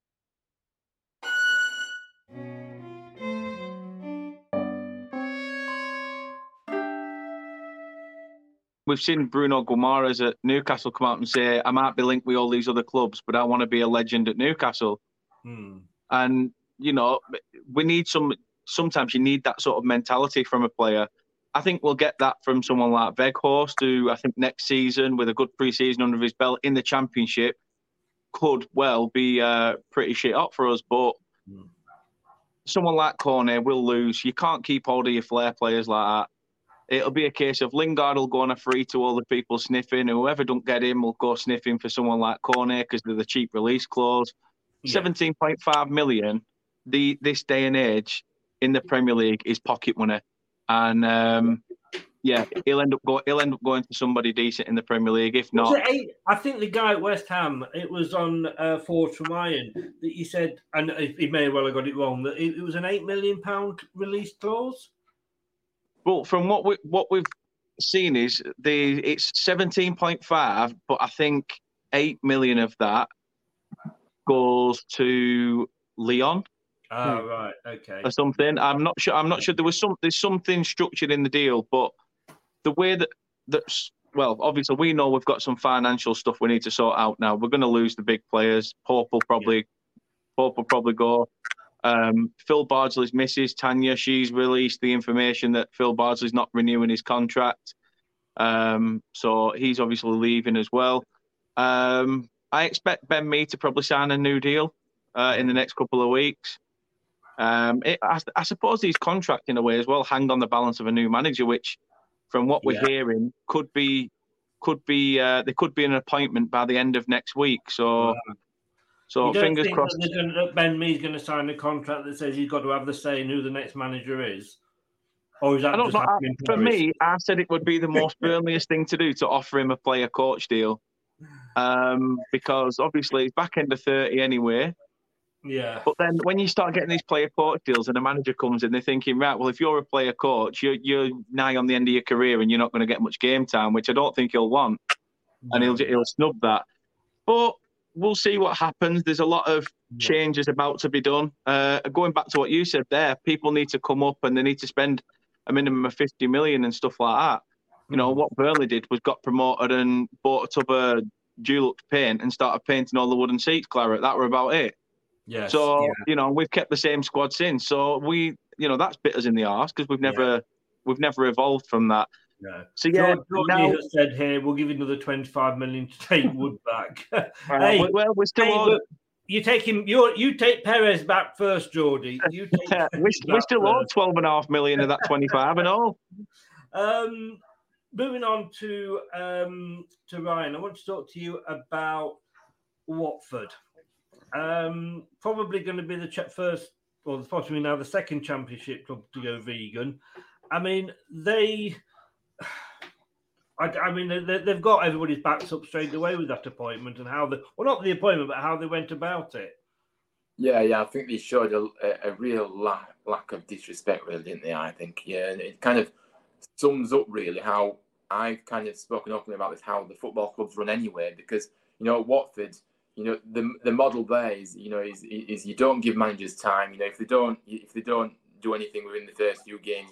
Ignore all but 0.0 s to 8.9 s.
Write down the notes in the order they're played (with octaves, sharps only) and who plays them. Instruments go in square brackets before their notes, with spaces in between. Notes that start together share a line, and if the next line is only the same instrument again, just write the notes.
[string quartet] F#6
[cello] B2 C#4
F4
A3 C5
F#3
D4
[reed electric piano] G2 B3 C#4 [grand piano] D5
[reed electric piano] C4 [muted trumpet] C#5
[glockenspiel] C6
[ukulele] D4 G4 [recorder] E5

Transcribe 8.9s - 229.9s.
We've seen Bruno Guimaraes at Newcastle come out and say, "I might be linked with all these other clubs, but I want to be a legend at Newcastle." Hmm. And you know, we need some. Sometimes you need that sort of mentality from a player. I think we'll get that from someone like Weghorst, who I think next season, with a good pre-season under his belt in the Championship, could well be uh, pretty shit up for us. But mm. someone like Cornet will lose. You can't keep hold of your flair players like that. It'll be a case of Lingard will go on a free to all the people sniffing. Whoever don't get him will go sniffing for someone like Cornet because they're the cheap release clause. Yeah. Seventeen point five million. The this day and age in the Premier League is pocket money and um, yeah, he'll end up go, he'll end up going to somebody decent in the Premier League. If not, I think the guy at West Ham, it was on uh, Forge from Iron that he said, and he may well have got it wrong, that it, was an eight million pound release clause. Well, from what we what we've seen is the it's seventeen point five, but I think eight million of that goes to Lyon. Oh, hmm. right, okay. Or something. I'm not sure. I'm not sure. There was some. There's something structured in the deal, but the way that that's well, obviously we know we've got some financial stuff we need to sort out now. We're going to lose the big players. Pope will probably, yeah. Pope will probably go. Um, Phil Bardsley's missus, Tanya, she's released the information that Phil Bardsley's not renewing his contract. Um, so he's obviously leaving as well. Um, I expect Ben Mee to probably sign a new deal uh, in the next couple of weeks. Um, it, I, I, suppose his contract, in a way, as well, hanged on the balance of a new manager, which, from what we're yeah. hearing, could be could be uh, there could be an appointment by the end of next week. So, so fingers crossed. That gonna, Ben Mee's going to sign a contract that says he's got to have the say in who the next manager is. Or is that I know. For me, I said it would be the most Burnleyest thing to do to offer him a player coach deal, um, because obviously he's back end of thirty anyway. Yeah. But then when you start getting these player coach deals and a manager comes in, they're thinking, right, well, if you're a player coach, you're, you're nigh on the end of your career and you're not going to get much game time, which I don't think he'll want. And he'll, he'll snub that. But we'll see what happens. There's a lot of changes about to be done. Uh, going back to what you said there, people need to come up and they need to spend a minimum of 50 million and stuff like that. You know, what Burnley did was got promoted and bought a tub of Dulux paint and started painting all the wooden seats, Claret. That were about it. Yeah. So yeah. you know we've kept the same squad since. So we, you know, that's bit us in the arse because we've never yeah. we've never evolved from that. No. So yeah, George, now, has said here we'll give you another twenty five million to take Wood back. hey, well, we're still. Hey, on... you take him. You you take Perez back first, Geordie. You take we, we still owe twelve and a half million of that twenty five and all. Um, moving on to um to Ryan, I want to talk to you about Watford. Um, probably going to be the first, or possibly now the second championship club to go vegan. I mean, they. I, I mean, they, they've got everybody's backs up straight away with that appointment and how the well, not the appointment, but how they went about it. Yeah, yeah, I think they showed a, a real lack, lack of disrespect, really, didn't they? I think, yeah, and it kind of sums up really how I've kind of spoken openly about this, how the football clubs run anyway, because you know Watford you know the the model there is you know is is you don't give managers time. You know if they don't if they don't do anything within the first few games,